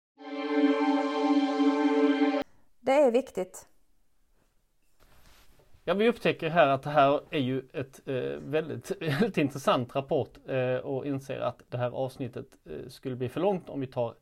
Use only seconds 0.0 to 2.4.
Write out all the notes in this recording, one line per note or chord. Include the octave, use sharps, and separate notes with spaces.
C#4 D4 A4 G5 C6